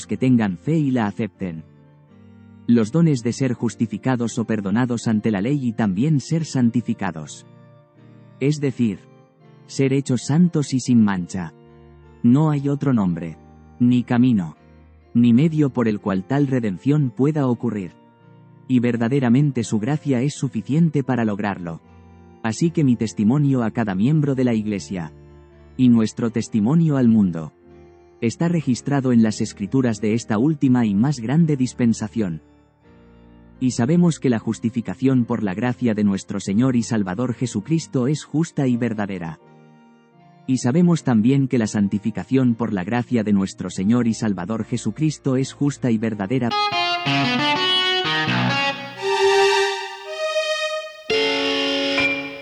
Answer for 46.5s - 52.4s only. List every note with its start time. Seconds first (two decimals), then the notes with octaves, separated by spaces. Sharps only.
46.51 G#4
46.72 F4
47.06 C#3
47.24 B3
47.39 D4
47.56 F#4
48.05 D#3
48.27 B1
48.49 C#4
48.94 G4 A5 A#5
50.04 D#5
51.10 C#4 F#4 A4 F5
51.98 D7